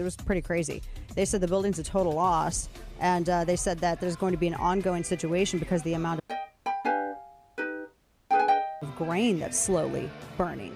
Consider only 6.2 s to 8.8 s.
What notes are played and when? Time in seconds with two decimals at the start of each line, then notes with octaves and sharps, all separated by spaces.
6.30 D#5 G5
6.66 G5 B5
6.85 D4 G4 B4 F5 G#5
7.58 D#4 G4 B4
8.31 D4 G#4 B4 G5
8.39 G#5
8.48 D#5 G5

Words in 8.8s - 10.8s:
of grain that's slowly burning.